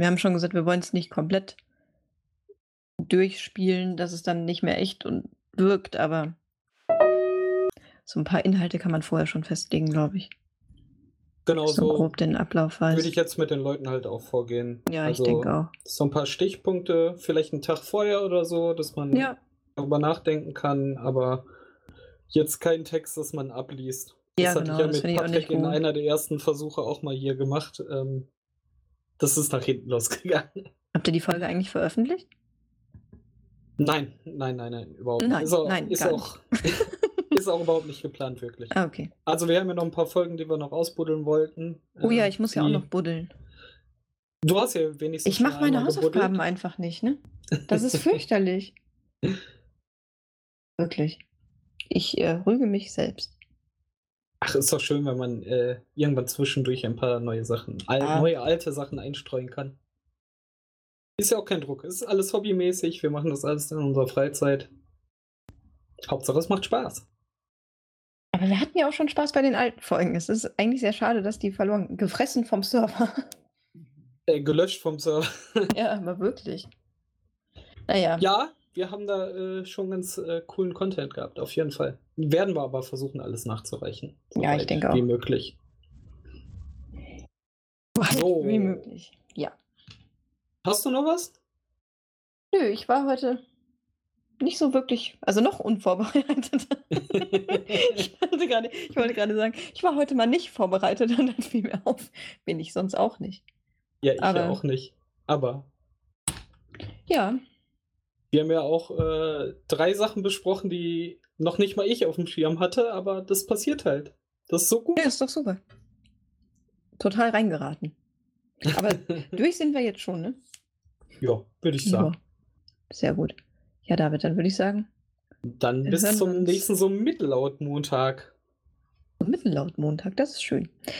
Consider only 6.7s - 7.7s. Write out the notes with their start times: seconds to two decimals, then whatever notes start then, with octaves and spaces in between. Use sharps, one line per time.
6.89 E5
7.00 F#4 D#5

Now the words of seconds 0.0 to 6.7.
Wir haben schon gesagt, wir wollen es nicht komplett durchspielen, dass es dann nicht mehr echt und wirkt, aber